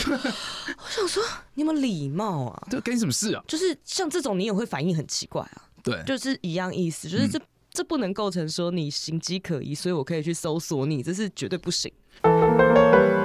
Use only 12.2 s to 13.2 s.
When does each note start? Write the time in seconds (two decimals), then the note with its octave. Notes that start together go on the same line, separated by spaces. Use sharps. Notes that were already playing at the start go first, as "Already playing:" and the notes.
12.24 E3 A4
12.42 A4
12.48 A#3
12.59 C5
12.70 A#3
12.76 C#5
12.92 G3 B4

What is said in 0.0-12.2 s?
”我想说，你有没有礼貌啊？这跟你什么事啊？就是像这种，你也会反应很奇怪啊。对，就是一样意思，就是这、嗯、这不能构成说你形迹可疑，所以我可以去搜索你，这是绝对不行。